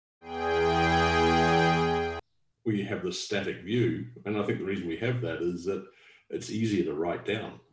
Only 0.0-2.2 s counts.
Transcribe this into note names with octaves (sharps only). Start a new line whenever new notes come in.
E2 G#4 G5